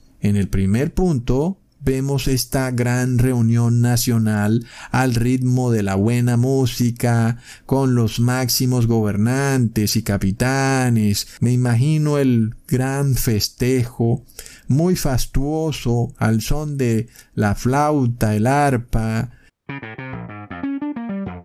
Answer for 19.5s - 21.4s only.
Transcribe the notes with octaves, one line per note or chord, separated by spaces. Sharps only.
C#3
A2
C3
A#1
G#2
F2
C#4
D4
A#3
G3
F2